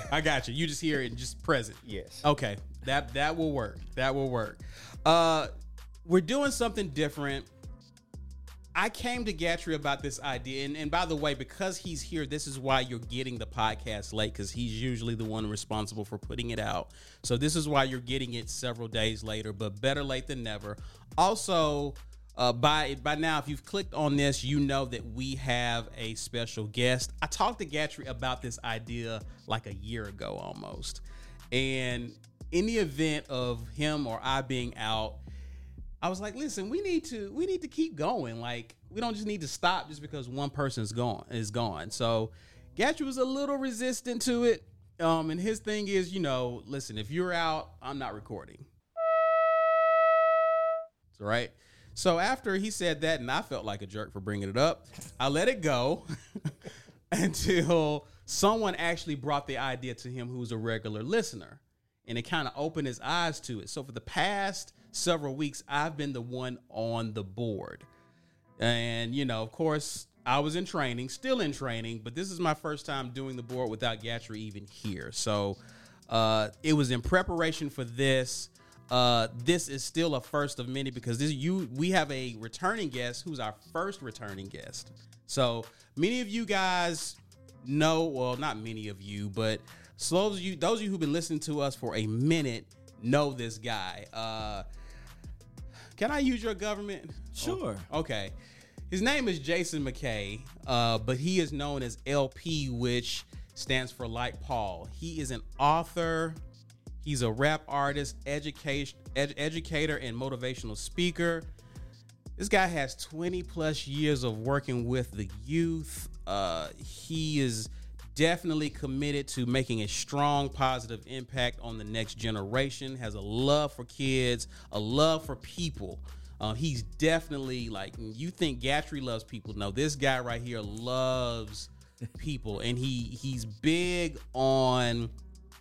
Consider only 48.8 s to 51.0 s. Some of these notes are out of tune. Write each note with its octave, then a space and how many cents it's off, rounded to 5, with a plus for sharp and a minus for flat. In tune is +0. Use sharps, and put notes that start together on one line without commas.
E5 -25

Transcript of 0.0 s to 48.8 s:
I got you. You just hear it and just present. Yes. Okay. That that will work. That will work. Uh we're doing something different. I came to Gatrey about this idea, and, and by the way, because he's here, this is why you're getting the podcast late, because he's usually the one responsible for putting it out. So this is why you're getting it several days later, but better late than never. Also, uh, by by now, if you've clicked on this, you know that we have a special guest. I talked to Gatrey about this idea like a year ago almost, and in the event of him or I being out, I was like, listen, we need to we need to keep going. Like we don't just need to stop just because one person's gone is gone. So Gatrey was a little resistant to it. Um, and his thing is, you know, listen, if you're out, I'm not recording.